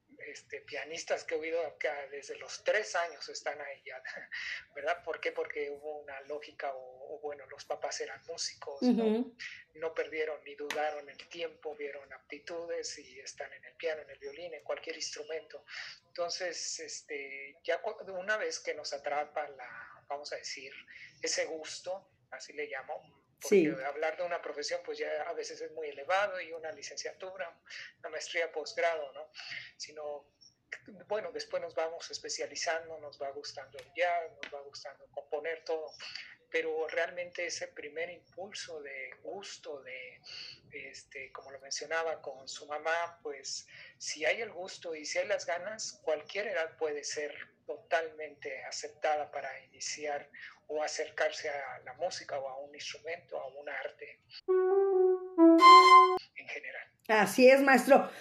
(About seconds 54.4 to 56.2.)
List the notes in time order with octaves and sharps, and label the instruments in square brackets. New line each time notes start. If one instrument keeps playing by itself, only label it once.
[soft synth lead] F#4
G4
F#4
E4
[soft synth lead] F#4 [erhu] C6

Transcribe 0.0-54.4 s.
este, pianistas que he oído acá desde los tres años están ahí ya, ¿verdad? ¿Por qué? Porque hubo una lógica o, bueno, los papás eran músicos, ¿no? no perdieron ni dudaron el tiempo, vieron aptitudes y están en el piano, en el violín, en cualquier instrumento. Entonces, este, ya una vez que nos atrapa la, vamos a decir, ese gusto, así le llamo, porque hablar de una profesión pues ya a veces es muy elevado y una licenciatura, una maestría, posgrado, ¿no? Sino, bueno, después nos vamos especializando, nos va gustando el jazz, nos va gustando componer todo, pero realmente ese primer impulso de gusto, de, este, como lo mencionaba con su mamá, pues si hay el gusto y si hay las ganas, cualquier edad puede ser totalmente aceptada para iniciar o acercarse a la música o a un instrumento, a un arte